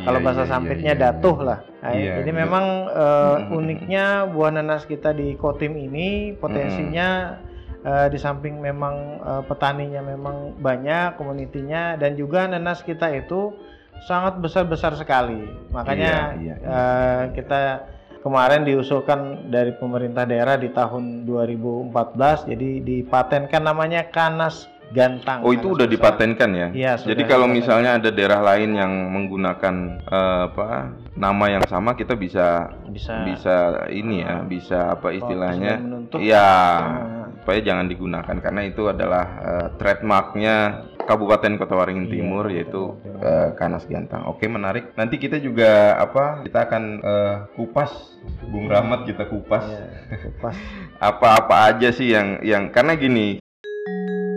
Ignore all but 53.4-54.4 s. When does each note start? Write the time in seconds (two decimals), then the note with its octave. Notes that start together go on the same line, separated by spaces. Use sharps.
53.64 G#4
53.86 F#3
54.08 G#4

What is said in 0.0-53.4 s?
Kalau bahasa iya, sampitnya iya, iya, datuh iya. lah. Nah, Iya, jadi iya. memang Mm-mm. uniknya buah nanas kita di Kotim ini potensinya eh, di samping memang eh, petaninya memang banyak, komunitinya dan juga nanas kita itu sangat besar-besar sekali. Makanya Iya, iya, iya. eh, kita kemarin diusulkan dari pemerintah daerah di tahun 2014 jadi dipatenkan namanya kanas gantang. Oh, itu udah besar. dipatenkan ya? Iya, sudah Jadi kalau dipatenkan. misalnya ada daerah lain yang menggunakan eh, apa nama yang sama, kita bisa bisa bisa ini ya, bisa apa istilahnya? presiden menuntut. Iya, Ah. Supaya jangan digunakan karena itu adalah eh, trademarknya Kabupaten Kota Waringin Iya, Timur Kabupaten yaitu eh, Kanas Gantang. Oke, menarik. Nanti kita juga apa? Kita akan eh, kupas Bung Rahmat kita kupas. Iya, kupas. apa-apa aja sih yang yang karena gini